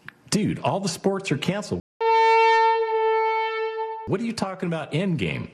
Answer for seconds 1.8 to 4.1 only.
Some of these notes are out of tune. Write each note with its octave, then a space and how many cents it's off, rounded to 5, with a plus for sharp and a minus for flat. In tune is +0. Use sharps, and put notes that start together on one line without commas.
A4 +40
A4 +15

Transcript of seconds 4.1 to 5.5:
What are you talking about end game?